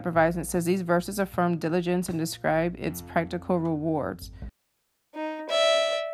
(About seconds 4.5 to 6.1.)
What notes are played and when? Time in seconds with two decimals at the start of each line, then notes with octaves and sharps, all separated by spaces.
5.14 D#4
5.49 D5 E5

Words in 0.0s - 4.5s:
provides, and it says these verses affirm diligence and describe its practical rewards.